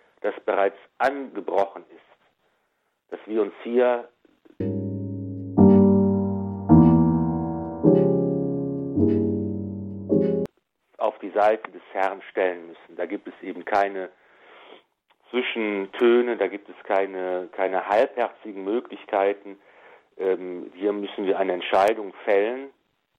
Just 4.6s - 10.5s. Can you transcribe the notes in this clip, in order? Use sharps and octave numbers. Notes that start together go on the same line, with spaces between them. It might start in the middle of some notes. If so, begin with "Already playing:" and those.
Already playing: G#2 G3 C#4 F4 A#4
G2 G3 A#3
E2 E3 A#3
C#3 F3 G#3 C#4 G4
G2 G3 A#3 E4 G#4
F3 G#3 C4 G4 C#5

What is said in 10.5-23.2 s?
auf die Seite des Herrn stellen müssen. Da gibt es eben keine Zwischentöne, da gibt es keine, keine halbherzigen Möglichkeiten. Ähm, hier müssen wir eine Entscheidung fällen